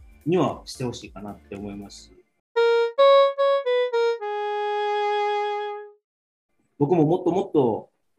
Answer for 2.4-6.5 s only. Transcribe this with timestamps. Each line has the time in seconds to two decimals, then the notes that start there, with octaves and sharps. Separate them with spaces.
2.56 A#4
2.98 C#5
3.38 C#5
3.66 B4
3.93 A#4
4.20 G#4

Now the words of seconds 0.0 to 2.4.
にはしてほしいかなって思いますし、